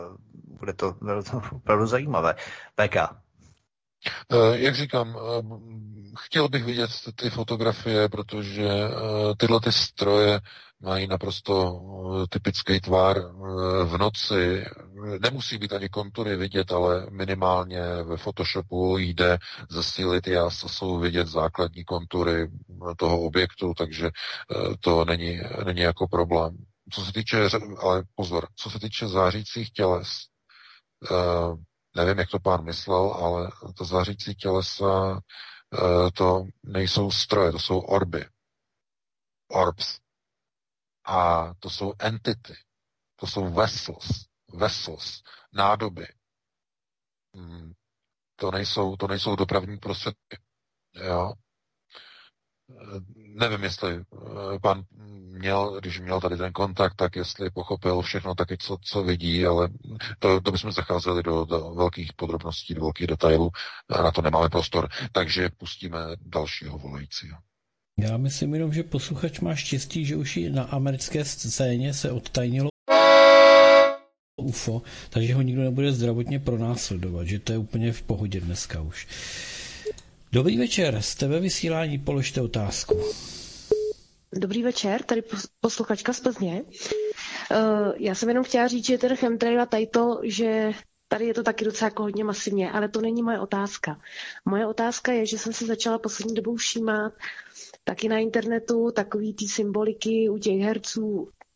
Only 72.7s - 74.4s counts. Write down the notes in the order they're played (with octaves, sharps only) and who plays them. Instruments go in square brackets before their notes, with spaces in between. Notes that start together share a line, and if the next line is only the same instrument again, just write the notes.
[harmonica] C#4 E4 C#5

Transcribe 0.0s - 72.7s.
Bude to, bude to opravdu zajímavé. PK. Eh, Jak říkám, eh, chtěl bych vidět ty fotografie, protože eh, tyhle ty stroje mají naprosto typický tvar v noci. Nemusí být ani kontury vidět, ale minimálně ve Photoshopu jde zesílit jas, jsou vidět základní kontury toho objektu, takže to není, není jako problém. Co se týče, ale pozor, co se týče zářících těles, nevím, jak to pán myslel, ale to zářící tělesa, eh, to nejsou stroje, to jsou orby. Orbs. A to jsou entity. To jsou vessels. Vessels. Nádoby. Mm, To nejsou, to nejsou dopravní prostředky. Jo. Eh, Nevím, jestli eh, pan měl, když měl tady ten kontakt, tak jestli pochopil všechno taky, co, co vidí, ale to, to bychom zacházeli do, do velkých podrobností, do velkých detailů, a na to nemáme prostor, takže pustíme dalšího volajícího. Já myslím jenom, že posluchač má štěstí, že už i na americké scéně se odtajnilo